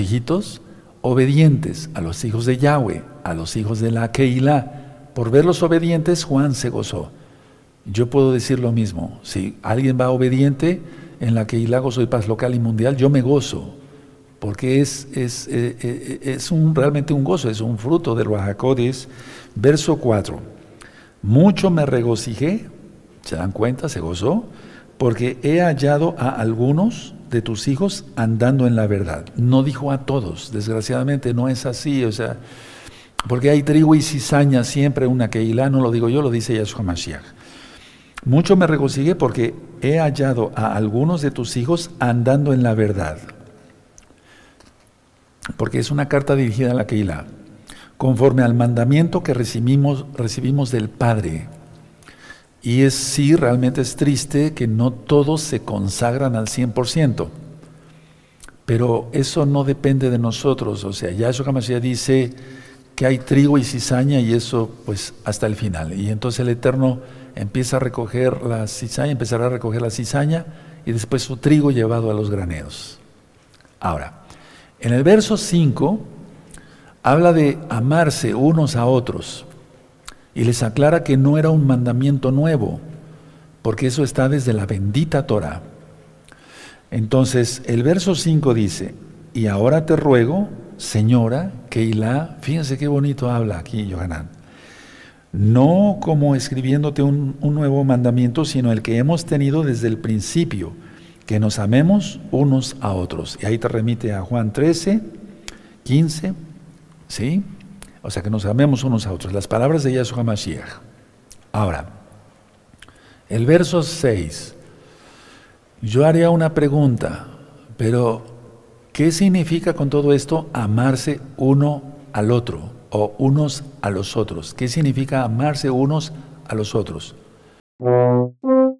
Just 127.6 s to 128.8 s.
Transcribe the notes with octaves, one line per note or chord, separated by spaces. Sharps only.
B2
C4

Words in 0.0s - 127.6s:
hijitos obedientes, a los hijos de Yahweh, a los hijos de la Keilah. Por verlos obedientes, Juan se gozó. Yo puedo decir lo mismo. Si alguien va obediente en la Keilah, gozo paz local y mundial, yo me gozo. Porque es, es, eh, eh, es un, realmente un gozo, es un fruto del Rahakodis. Verso 4. Mucho me regocijé, ¿se dan cuenta? Se gozó porque he hallado a algunos de tus hijos andando en la verdad. No dijo a todos, desgraciadamente no es así, o sea, porque hay trigo y cizaña siempre una Keilah, no lo digo yo, lo dice Yahshua Mashiach. Mucho me regocijé porque he hallado a algunos de tus hijos andando en la verdad. Porque es una carta dirigida a la Keilah, conforme al mandamiento que recibimos, recibimos del Padre. Y es sí, realmente es triste que no todos se consagran al 100%. Pero eso no depende de nosotros. O sea, Yahshua HaMashiach dice que hay trigo y cizaña y eso pues hasta el final. Y entonces el Eterno empieza a recoger la cizaña, empezará a recoger la cizaña y después su trigo llevado a los graneros. Ahora, en el verso 5 habla de amarse unos a otros y les aclara que no era un mandamiento nuevo, porque eso está desde la bendita Torah. Entonces, el verso 5 dice, y ahora te ruego, señora, Keilah, fíjense qué bonito habla aquí Yohanan, no como escribiéndote un, nuevo mandamiento, sino el que hemos tenido desde el principio, que nos amemos unos a otros. Y ahí te remite a Juan 13, 15, ¿sí? O sea, que nos amemos unos a otros. Las palabras de Yahshua Mashiach. Ahora, el verso 6. Yo haría una pregunta, pero ¿qué significa con todo esto amarse uno al otro o unos a los otros? ¿Qué significa amarse unos a los otros?